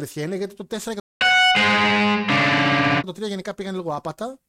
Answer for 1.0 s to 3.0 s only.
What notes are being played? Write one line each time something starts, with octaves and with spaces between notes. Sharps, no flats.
F#5
G#3 C5
C#3 D4